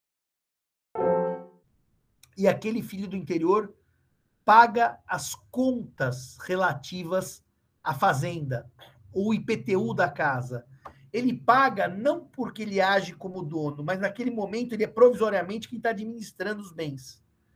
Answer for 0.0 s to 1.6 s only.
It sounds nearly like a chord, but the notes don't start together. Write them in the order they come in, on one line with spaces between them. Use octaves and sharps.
A4 F#3 C4 F3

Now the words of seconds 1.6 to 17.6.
e aquele filho do interior paga as contas relativas à fazenda, ou IPTU da casa. Ele paga não porque ele age como dono, mas naquele momento ele é provisoriamente quem está administrando os bens.